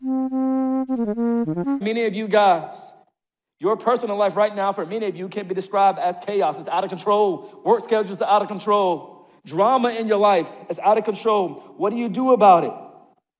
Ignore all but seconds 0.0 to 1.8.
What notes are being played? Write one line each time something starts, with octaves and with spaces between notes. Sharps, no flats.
C4
C4
C4
A#3
G#3
A#3
D#3
F3
C#4